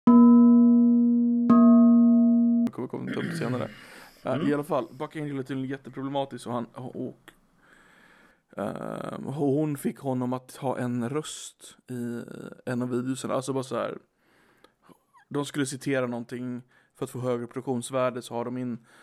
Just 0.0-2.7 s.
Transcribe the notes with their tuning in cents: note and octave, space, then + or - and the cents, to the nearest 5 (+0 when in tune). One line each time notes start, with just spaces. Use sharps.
A#3 +40
A#3 +20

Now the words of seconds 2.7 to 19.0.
vi kommer komma upp senare. Eh, Mm. I alla fall, Buck Angel är tydligen jätteproblematisk och han och ehm, hon fick honom att ha en röst i en av videorna, alltså bara så här. De skulle citera någonting för att få högre produktionsvärde så har de in,